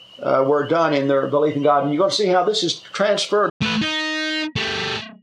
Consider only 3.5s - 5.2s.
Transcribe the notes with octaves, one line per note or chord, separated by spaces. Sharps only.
A3 B4
D#4
G3 A3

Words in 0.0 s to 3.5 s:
uh, were done in their belief in God. And you're going to see how this is transferred.